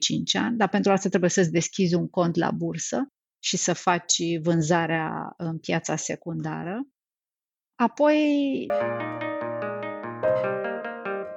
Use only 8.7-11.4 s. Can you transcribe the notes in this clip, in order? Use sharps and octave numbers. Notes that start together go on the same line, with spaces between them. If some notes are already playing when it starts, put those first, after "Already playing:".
Already playing: G#3 D5 F5
A#2
D#4
D#4
A#2
G#3
D#4
A#2
C2 C5 D#5
G3
A#3
A#3
G3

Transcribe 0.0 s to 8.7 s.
ani, dar pentru asta trebuie să-ți deschizi un cont la bursă și să faci vânzarea în piața secundară. Apoi,